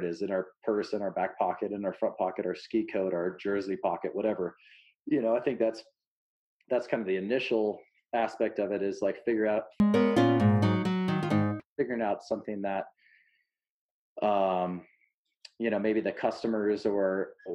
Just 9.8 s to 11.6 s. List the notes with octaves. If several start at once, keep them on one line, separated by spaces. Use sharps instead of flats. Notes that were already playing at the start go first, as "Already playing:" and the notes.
Already playing: G#3
B3 A#4 C#5
A#2 C#4 F4
G#2
F#3 D#4
F#3
D#3
F4
G#2 D#4